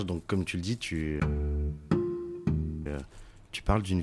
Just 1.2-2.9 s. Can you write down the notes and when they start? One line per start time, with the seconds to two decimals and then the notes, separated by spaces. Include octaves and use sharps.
1.22 D2
1.91 F4
2.47 D#2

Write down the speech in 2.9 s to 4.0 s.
euh, tu parles d'une